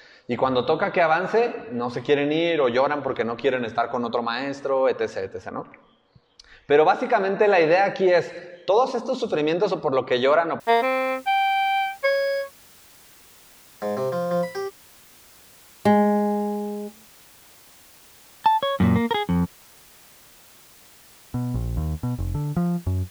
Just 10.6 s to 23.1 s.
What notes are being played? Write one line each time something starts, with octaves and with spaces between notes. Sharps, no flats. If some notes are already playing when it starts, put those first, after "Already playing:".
A#3
C4
G5
C#5
G#2
C3
F3
F3
B5
G4
G#3
A5
C#5
F#2 A#2
A#3
G#4 A#4
F2
B2
A#1
D#2
B2
F1
D3
F3
F#2